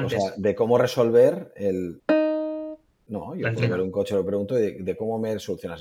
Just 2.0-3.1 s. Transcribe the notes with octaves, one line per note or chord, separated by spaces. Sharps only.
D#4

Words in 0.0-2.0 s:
de cómo resolver el...